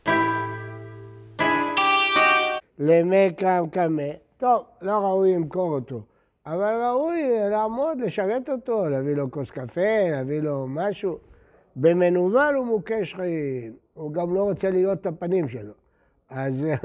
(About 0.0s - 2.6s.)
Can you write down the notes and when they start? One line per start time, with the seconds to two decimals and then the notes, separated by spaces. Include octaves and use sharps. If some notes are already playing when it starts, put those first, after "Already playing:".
0.06 A2 E4 G4
1.39 D4 E4 G#4
1.78 G4
2.16 F#4 D#5 F#5